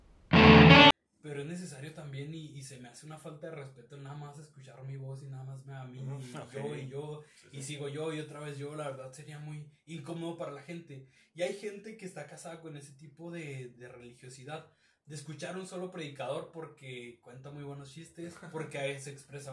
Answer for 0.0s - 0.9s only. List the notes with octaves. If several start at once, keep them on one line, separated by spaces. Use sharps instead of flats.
E2 D3 A3
C#4
D4